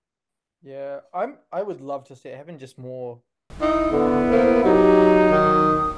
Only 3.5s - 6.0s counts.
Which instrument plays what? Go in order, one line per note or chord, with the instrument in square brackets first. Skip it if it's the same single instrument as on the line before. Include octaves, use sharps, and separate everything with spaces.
[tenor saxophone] D#4 [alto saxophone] E4
[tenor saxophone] D3 [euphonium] B3 [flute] A4
[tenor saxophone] A#3 [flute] C5
[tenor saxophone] F#3 [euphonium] D#4 [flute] G4
[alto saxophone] D#3 [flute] D#6